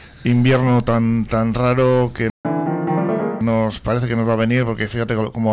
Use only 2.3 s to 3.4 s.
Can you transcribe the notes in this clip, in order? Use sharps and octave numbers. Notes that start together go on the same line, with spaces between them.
D3 E3
D#3 F3
D#3 F3
F3 G3
G3 A3
G#3 A#3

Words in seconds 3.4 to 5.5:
nos parece que nos va a venir, porque fíjate cómo